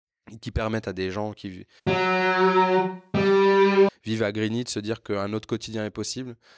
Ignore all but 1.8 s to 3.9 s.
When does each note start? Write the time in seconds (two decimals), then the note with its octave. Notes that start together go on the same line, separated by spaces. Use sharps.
1.87 F#3
3.15 G3